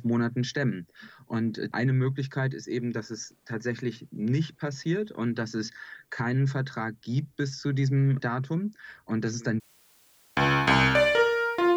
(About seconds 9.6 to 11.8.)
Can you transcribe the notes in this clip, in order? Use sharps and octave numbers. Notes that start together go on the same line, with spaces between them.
C#2
C2
D5
A#4
F4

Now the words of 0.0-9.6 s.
Monaten stemmen? Und eine Möglichkeit ist eben, dass es tatsächlich nicht passiert und dass es keinen Vertrag gibt bis zu diesem Datum. Und das ist dann